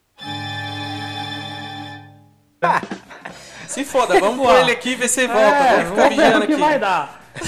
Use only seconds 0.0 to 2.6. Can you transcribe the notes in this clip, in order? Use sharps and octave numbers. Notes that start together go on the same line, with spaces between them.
G#2 D3 G5 G#5 A6